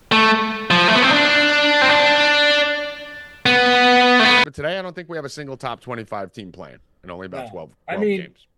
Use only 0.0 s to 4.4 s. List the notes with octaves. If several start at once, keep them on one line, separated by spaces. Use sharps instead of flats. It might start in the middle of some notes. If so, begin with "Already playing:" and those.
A3
F3
A3
B3
C4
D4
C4
D4
B3
A3
B3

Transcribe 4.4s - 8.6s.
But today, I don't think we have a single top 25 team playing and only about No. 12, 12 I mean, games.